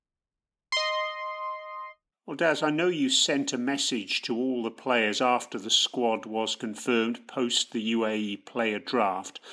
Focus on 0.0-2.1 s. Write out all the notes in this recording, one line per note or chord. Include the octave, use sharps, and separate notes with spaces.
D#5 C6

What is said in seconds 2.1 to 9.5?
Well, Daz, I know you sent a message to all the players after the squad was confirmed post the UAE player draft.